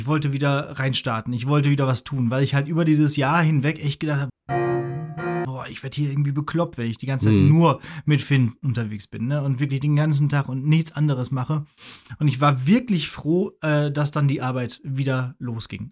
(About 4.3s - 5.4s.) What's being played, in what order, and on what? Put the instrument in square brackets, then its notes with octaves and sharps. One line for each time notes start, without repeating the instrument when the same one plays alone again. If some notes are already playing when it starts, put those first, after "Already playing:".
[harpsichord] A#2 F3 A#3 [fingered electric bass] C#3
[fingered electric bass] C#3
D#3
[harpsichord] A#2 F3 A#3 [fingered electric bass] E3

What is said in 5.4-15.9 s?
boah, ich werde hier irgendwie bekloppt, wenn ich die ganze Zeit mhm. nur mit Finn unterwegs bin, ne? Und wirklich den ganzen Tag und nichts anderes mache. Und ich war wirklich froh, äh, dass dann die Arbeit wieder losging.